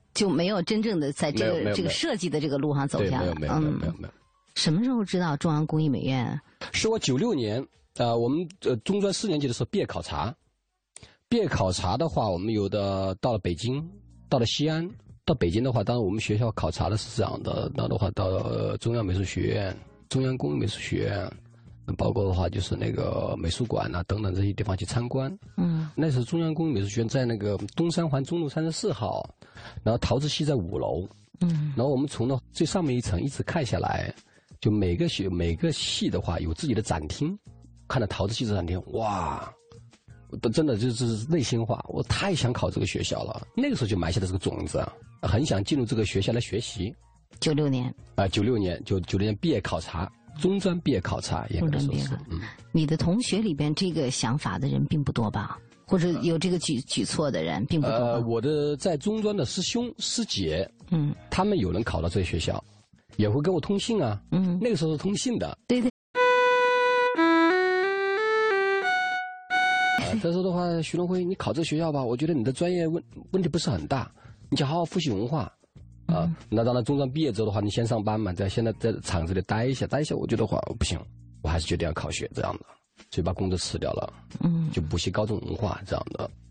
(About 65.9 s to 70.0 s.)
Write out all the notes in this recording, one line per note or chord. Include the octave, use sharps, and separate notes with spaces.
B4
E4
F#4
G4
A4
G4
F#5
F#5